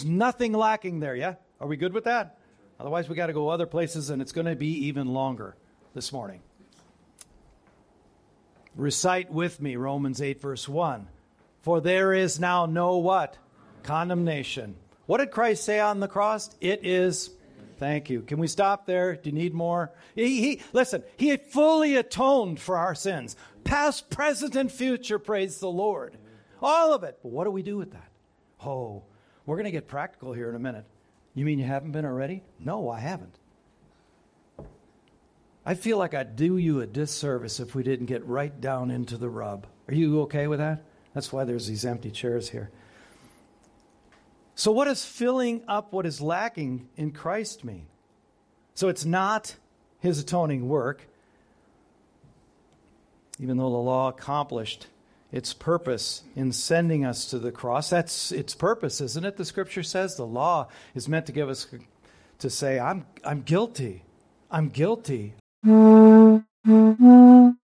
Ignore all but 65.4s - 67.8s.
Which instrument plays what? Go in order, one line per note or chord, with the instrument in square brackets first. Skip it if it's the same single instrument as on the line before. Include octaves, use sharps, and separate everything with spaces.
[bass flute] A3
A3
B3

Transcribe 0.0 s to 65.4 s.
nothing lacking there, yeah? Are we good with that? Otherwise, we got to go other places, and it's going to be even longer this morning. Recite with me Romans 8, verse 1. For there is now no what? Condemnation. What did Christ say on the cross? It is. Thank you. Can we stop there? Do you need more? He, he, listen, he fully atoned for our sins. Past, present, and future, praise the Lord. All of it. But what do we do with that? Oh, we're going to get practical here in a minute. You mean you haven't been already? No, I haven't. I feel like I'd do you a disservice if we didn't get right down into the rub. Are you okay with that? That's why there's these empty chairs here. So, what does filling up what is lacking in Christ mean? So, it's not his atoning work, even though the law accomplished its purpose in sending us to the cross. That's its purpose, isn't it? The scripture says the law is meant to give us to say, I'm, I'm guilty. I'm guilty.